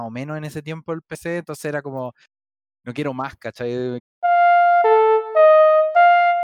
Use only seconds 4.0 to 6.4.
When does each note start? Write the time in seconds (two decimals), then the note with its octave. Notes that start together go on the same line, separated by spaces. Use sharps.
4.24 F5
4.84 A4
5.36 D#5
5.96 F5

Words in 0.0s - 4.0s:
o menos en ese tiempo el PC, entonces era como, no quiero más, ¿cachai?